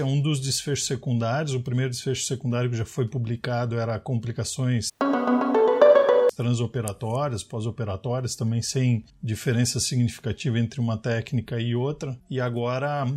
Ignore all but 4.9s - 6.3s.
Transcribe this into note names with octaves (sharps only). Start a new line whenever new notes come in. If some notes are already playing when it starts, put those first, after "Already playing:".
C#4
B3
B3
C#4
A4
B4
D5
C#5
B4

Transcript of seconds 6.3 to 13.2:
transoperatórias, pós-operatórias, também sem diferença significativa entre uma técnica e outra. E agora,